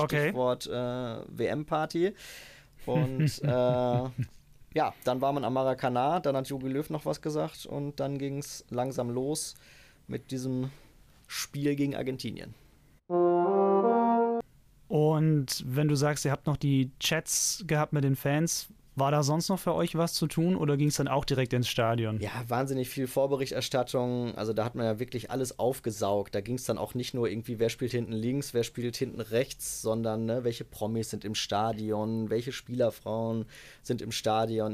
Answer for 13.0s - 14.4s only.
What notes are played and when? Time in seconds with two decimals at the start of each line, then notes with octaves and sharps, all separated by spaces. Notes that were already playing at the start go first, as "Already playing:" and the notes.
13.11 F3
13.46 G3
13.83 A#3